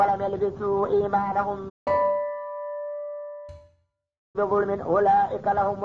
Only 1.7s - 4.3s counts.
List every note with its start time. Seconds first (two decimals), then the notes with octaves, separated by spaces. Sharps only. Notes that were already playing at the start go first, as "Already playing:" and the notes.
1.87 D5 B5